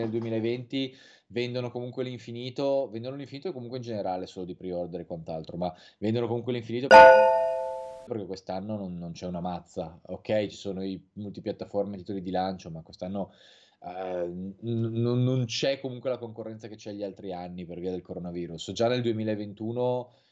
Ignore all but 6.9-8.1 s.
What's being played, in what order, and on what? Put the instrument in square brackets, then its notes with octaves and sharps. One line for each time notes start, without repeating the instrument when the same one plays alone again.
[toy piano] C5 E5 A5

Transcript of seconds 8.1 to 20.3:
perché quest'anno non, non c'è una mazza. Ok, ci sono i multipiattaforme, titoli di lancio, ma quest'anno eh, n- non c'è comunque la concorrenza che c'è gli altri anni per via del coronavirus. Già nel 2021